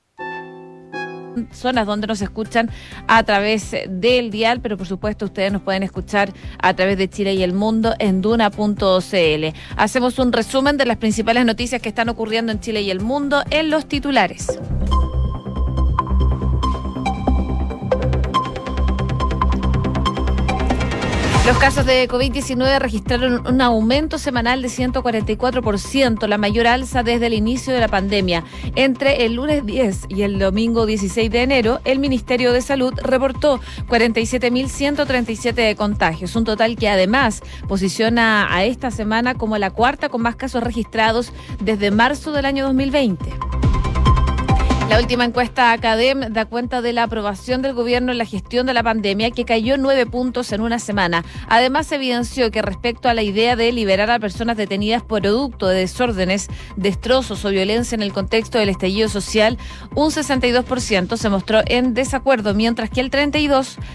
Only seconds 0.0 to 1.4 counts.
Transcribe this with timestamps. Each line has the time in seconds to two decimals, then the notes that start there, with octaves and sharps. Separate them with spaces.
0.19 E3 C4 F#4 A5
0.93 E3 C4 F#4 G#5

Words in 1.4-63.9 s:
zonas donde nos escuchan a través del dial, pero por supuesto ustedes nos pueden escuchar a través de Chile y el mundo en duna.cl. Hacemos un resumen de las principales noticias que están ocurriendo en Chile y el mundo en los titulares. Los casos de COVID-19 registraron un aumento semanal de 144%, la mayor alza desde el inicio de la pandemia. Entre el lunes 10 y el domingo 16 de enero, el Ministerio de Salud reportó 47.137 contagios, un total que además posiciona a esta semana como la cuarta con más casos registrados desde marzo del año 2020. La última encuesta Academ da cuenta de la aprobación del gobierno en la gestión de la pandemia, que cayó nueve puntos en una semana. Además, evidenció que respecto a la idea de liberar a personas detenidas por producto de desórdenes, destrozos o violencia en el contexto del estallido social, un 62% se mostró en desacuerdo, mientras que el 32%